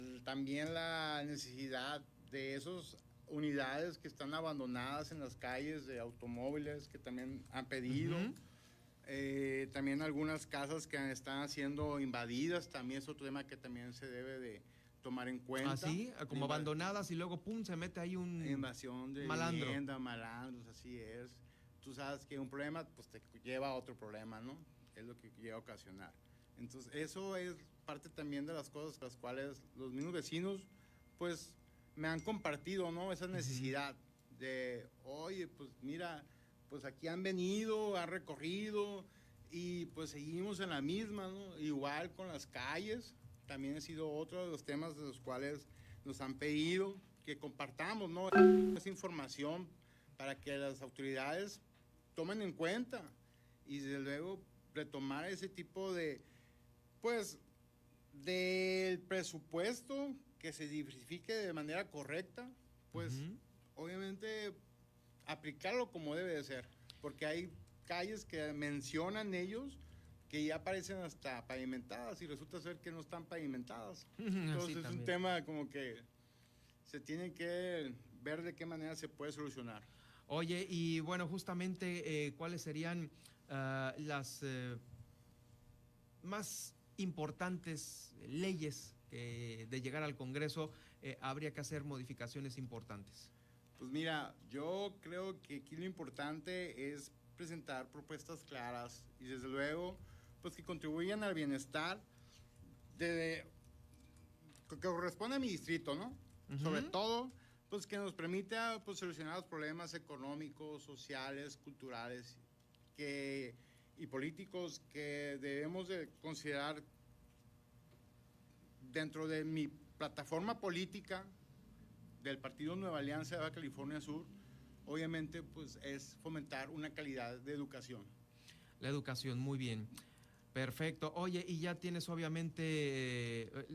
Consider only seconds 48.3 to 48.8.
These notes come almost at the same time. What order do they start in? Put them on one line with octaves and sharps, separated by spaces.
G4 G#3 F#4